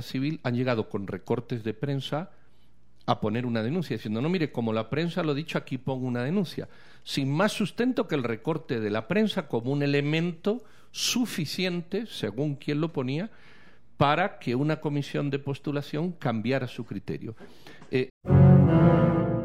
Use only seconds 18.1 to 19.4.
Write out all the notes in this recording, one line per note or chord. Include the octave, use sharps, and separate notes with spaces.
A1 F#2 C#3 F3 F#3
B1 A#2 D3 E3 F3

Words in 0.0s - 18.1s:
civil han llegado con recortes de prensa a poner una denuncia, diciendo, no, mire, como la prensa lo ha dicho, aquí pongo una denuncia, sin más sustento que el recorte de la prensa como un elemento suficiente, según quien lo ponía, para que una comisión de postulación cambiara su criterio. Eh,